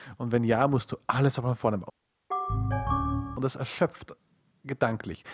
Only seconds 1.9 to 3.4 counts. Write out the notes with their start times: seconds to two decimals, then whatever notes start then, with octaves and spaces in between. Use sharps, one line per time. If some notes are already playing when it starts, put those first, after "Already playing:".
2.30 G4 F#5 D6
2.50 G#1 C3
2.71 C#5 D5 G#5
2.87 D1 C#4 C#6 D6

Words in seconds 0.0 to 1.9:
Und wenn ja, musst du alles aber von vorne machen.